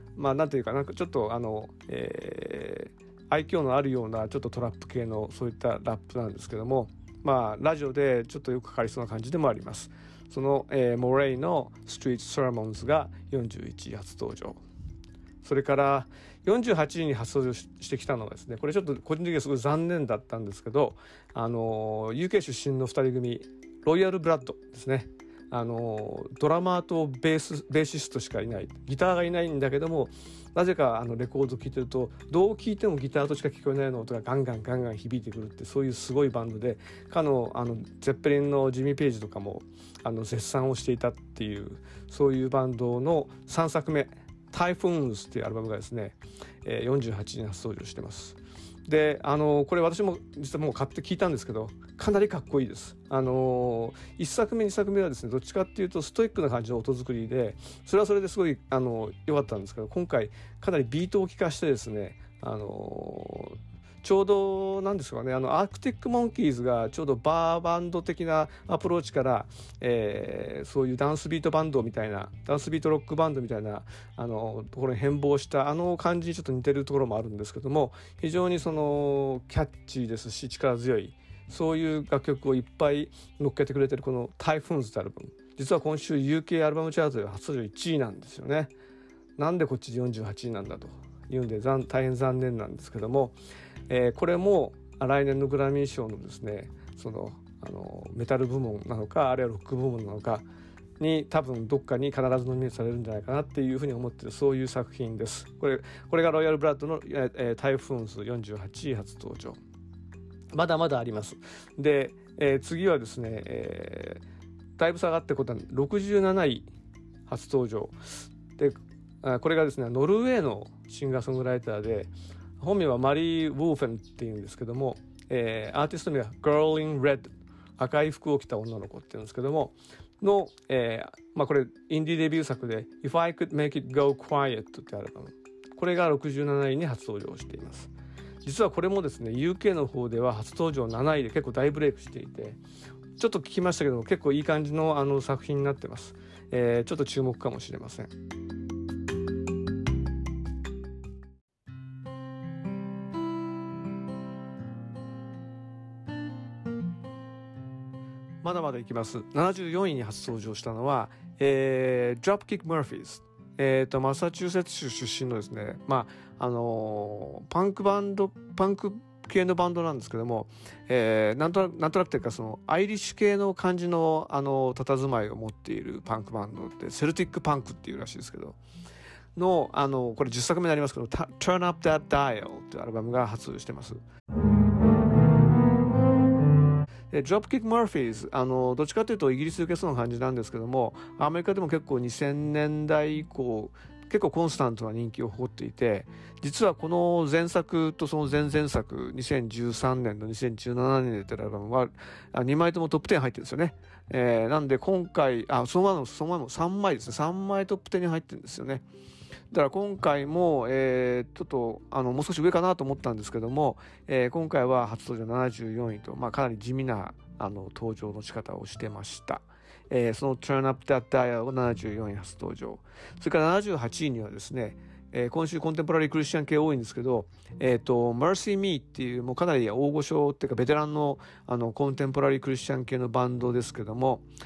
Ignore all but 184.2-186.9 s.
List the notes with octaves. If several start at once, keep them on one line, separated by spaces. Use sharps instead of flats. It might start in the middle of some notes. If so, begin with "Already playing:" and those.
D#2 A2 G#3
D2 G#2 D#3 G3 A3 A#3
B2 D#3 E3 A3 A#3
D#2 E3 A#3 B3
A2 E3 A#3 C4
F#2 D3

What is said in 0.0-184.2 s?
まあなんていうかなんかちょっとあの、えー、愛嬌のあるようなちょっとトラップ系のそういったラップなんですけどもまあラジオでちょっとよくかかりそうな感じでもあります その、えー、モレイの「ストリート・サーモンズ」が41位初登場 それから 48位に発送してきたのはですね、これちょっと個人的にはすごい残念だったんですけど、あの、UK 出身の2人組、ロイヤルブラッドですね。あの、ドラマーとベース、ベーシストしかいない。ギターがいないんだけども、なぜかあのレコード聴いてると、どう聴いてもギターとしか聞こえないような音がガンガンガンガン響いてくるって、そういうすごいバンドで、かの、あの、ゼッペリンのジミー・ページとかも、あの、絶賛をしていたっていう、そういうバンドの3作目、Typhoons っていうアルバムがですね、えー、48に初登場してます。であのこれ私も実はもう買って聞いたんですけどかなりかっこいいです。あの1作目2作目はですねどっちかっていうとストイックな感じの音作りでそれはそれですごいあの良かったんですけど今回かなりビートを聴かしてですねあの ちょうどなんですかねあのアークティック・モンキーズがちょうどバーバンド的なアプローチから、えー、そういうダンスビートバンドみたいなダンスビートロックバンドみたいなあのところに変貌したあの感じにちょっと似てるところもあるんですけども非常にそのキャッチーですし力強い そういう楽曲をいっぱい乗っけてくれてるこの「Typhoons」ってアルバム実は今週 UK アルバムチャートで初登場1位なんですよね。なんでこっちで48位なんだと いうんで大変残念なんですけどもえー、これも来年のグラミー賞のですねそのあのメタル部門なのかあるいはロック部門なのかに多分どっかに必ずノミネートされるんじゃないかなっていうふうに思ってるそういう作品です。これこれがロイヤルブラッドの、えー、タイフーンズ48位初登場。まだまだあります。で、えー、次はですね、えー、だいぶ下がってことは67位 初登場。で、これがですね、ノルウェーのシンガーソングライターで、本名はマリー・ウォーフェンっていうんですけども、えー、アーティスト名は Girl in Red 赤い服を着た女の子っていうんですけども の、えー、まあこれインディーデビュー作で If I Could Make It Go Quiet ってアルバム。これが67位に初登場しています。実はこれもですね UK の方では初登場7位で結構大ブレイクしていて ちょっと聞きましたけども結構いい感じのあの作品になってます、えー、ちょっと注目かもしれません。まだまだいきます。74位に初登場したのは、えー、Dropkick Murphys。えっ、ー、と、マサチューセッツ州出身のですね、まあ、あのー、パンクバンド、パンク系のバンドなんですけども、えー、なんとなく、なんとなくというか、その、アイリッシュ系の感じの、あの、佇まいを持っているパンクバンドって、セルティックパンクっていうらしいですけど、の、あの、これ10作目になりますけど、Turn Up That Dial っていうアルバムが発してます。